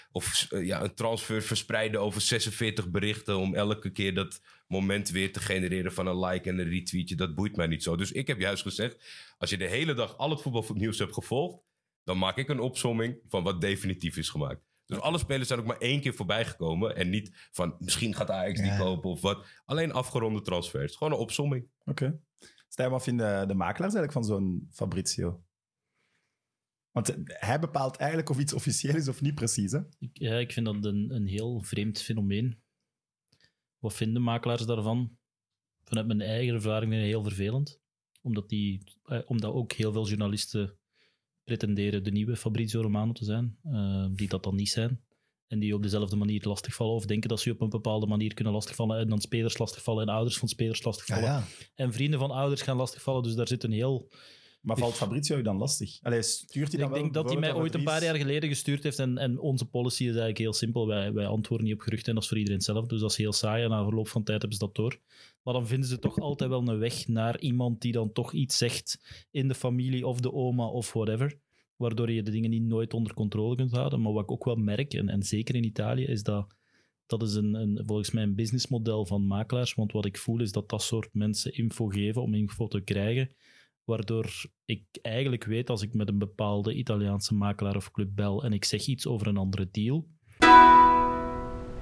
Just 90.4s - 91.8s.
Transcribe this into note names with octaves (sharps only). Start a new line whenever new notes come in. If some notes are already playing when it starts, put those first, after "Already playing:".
B3 E4 F#4 B4 E5